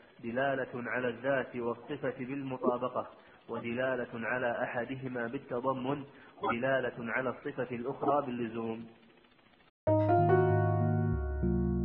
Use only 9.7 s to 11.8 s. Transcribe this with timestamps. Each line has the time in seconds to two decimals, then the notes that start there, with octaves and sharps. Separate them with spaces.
9.87 G#2 D#4
10.09 F4
10.18 D#3 A#3
10.29 F#4
10.50 G#2
10.81 D#3 A#3
11.12 C#2
11.42 C3 F#3 A#3 F4